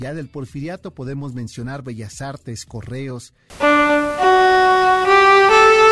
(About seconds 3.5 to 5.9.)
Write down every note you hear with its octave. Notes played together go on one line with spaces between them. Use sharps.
D4
F#4
G4
A4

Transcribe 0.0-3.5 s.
Ya del Porfiriato podemos mencionar Bellas Artes, Correos